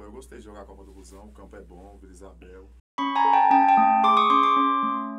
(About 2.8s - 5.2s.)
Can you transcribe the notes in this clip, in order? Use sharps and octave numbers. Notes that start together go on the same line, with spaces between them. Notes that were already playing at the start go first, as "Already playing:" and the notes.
C#4 B5 C#6
G#5 A#5
A4
G5 A5
C#4 G5 A5
G5 A5
A3
G#4 C6 D6
C#6 D#6
C#4 C6 D6
C6 D6
C#4
A3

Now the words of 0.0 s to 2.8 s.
Eu gostei de jogar a Copa do Busão, o campo é bom, Vila Isabel.